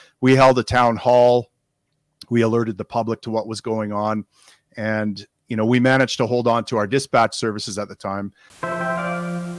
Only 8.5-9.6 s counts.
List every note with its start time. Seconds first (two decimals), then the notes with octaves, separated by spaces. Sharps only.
8.63 F3 C5 E5
8.81 E5 G5
8.89 F3
8.97 D5 F5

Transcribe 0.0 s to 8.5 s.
We held a town hall. We alerted the public to what was going on. And, you know, we managed to hold on to our dispatch services at the time.